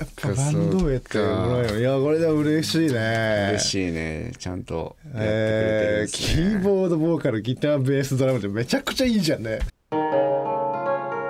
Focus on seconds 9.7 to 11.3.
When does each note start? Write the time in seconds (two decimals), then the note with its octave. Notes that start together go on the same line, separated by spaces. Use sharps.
9.92 D#3
10.12 C#3
10.45 A3
10.73 F4
10.86 C#4
11.12 A#4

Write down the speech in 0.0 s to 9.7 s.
やっぱバンド名っておもろいよ。いやこれでも嬉しいね。嬉しいね。ちゃんとやってくれてるえキーボードボーカルギターベースドラムってめちゃくちゃいいじゃんね。